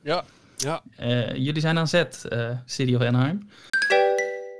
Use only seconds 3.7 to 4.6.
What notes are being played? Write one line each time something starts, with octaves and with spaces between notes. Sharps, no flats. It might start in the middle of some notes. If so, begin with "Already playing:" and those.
G6
G#6
G4 B4 D5 G5 B6
B6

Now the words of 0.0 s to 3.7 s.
Ja, ja. Uh, jullie zijn aan zet, uh, City of Anaheim.